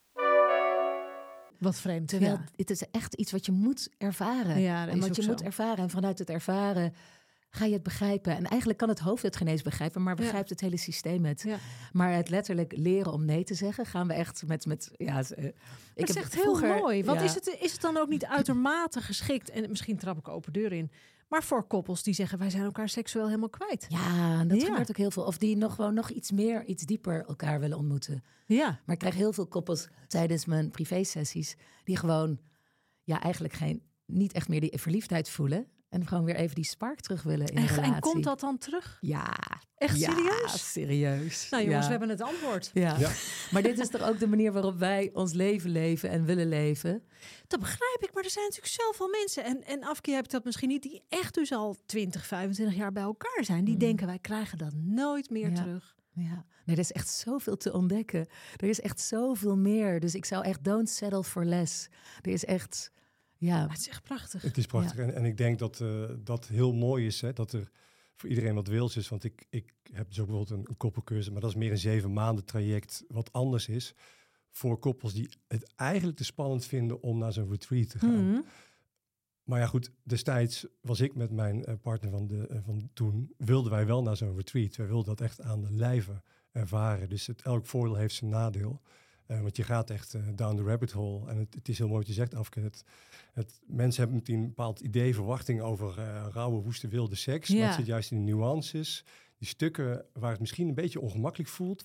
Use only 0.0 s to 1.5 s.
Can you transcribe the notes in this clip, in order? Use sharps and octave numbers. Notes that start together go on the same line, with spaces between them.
C#4 F#4 B4 D5
C#5 E5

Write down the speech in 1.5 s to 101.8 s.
Wat vreemd. Terwijl het is echt iets wat je moet ervaren. Ja, dat en wat je moet ervaren. En vanuit het ervaren ga je het begrijpen. En eigenlijk kan het hoofd het geen eens begrijpen, maar begrijpt het hele systeem het. Ja. Maar het letterlijk leren om nee te zeggen, gaan we echt met. met ja, eh, ik dat is heb echt heel mooi. Want ja. is, het, is het dan ook niet uitermate geschikt? En misschien trap ik open deur in. Maar voor koppels die zeggen wij zijn elkaar seksueel helemaal kwijt. Ja, dat Ja. gebeurt ook heel veel. Of die nog gewoon nog iets meer, iets dieper elkaar willen ontmoeten. Ja. Maar ik krijg heel veel koppels tijdens mijn privé-sessies die gewoon, ja, eigenlijk geen, niet echt meer die verliefdheid voelen. En gewoon weer even die spark terug willen in En, de relatie. en komt dat dan terug? Ja. Echt Ja, serieus? serieus. Nou jongens, Ja. we hebben het antwoord. Ja. Ja. maar dit is toch ook de manier waarop wij ons leven leven en willen leven. Dat begrijp ik, maar er zijn natuurlijk zoveel mensen. En, en Afke hebt dat misschien niet, die echt dus al 20, 25 jaar bij elkaar zijn. Die denken wij krijgen dat nooit meer Ja. terug. Ja, nee, er is echt zoveel te ontdekken. Er is echt zoveel meer. Dus ik zou echt don't settle for less. Er is echt, ja, Maar het is echt prachtig. Het is prachtig. En, en ik denk dat eh, dat heel mooi is, hè, dat er voor iedereen wat wils is. Want ik, ik heb dus ook bijvoorbeeld een, een koppelcursus, maar dat is meer een zeven maanden traject, wat anders is. Voor koppels die het eigenlijk te spannend vinden om naar zo'n retreat te gaan. Mhm. Maar ja, goed, destijds was ik met mijn eh, partner van, de, eh, van toen, wilden wij wel naar zo'n retreat. Wij wilden dat echt aan de lijve ervaren. Dus het, elk voordeel heeft zijn nadeel. Eh, want je gaat echt eh, down the rabbit hole. En het, het is heel mooi wat je zegt, Afke. Het, het, mensen hebben meteen een bepaald idee, verwachting over eh, rauwe, woeste, wilde seks. Maar Ja. het zit juist in de nuances. Die stukken waar het misschien een beetje ongemakkelijk voelt.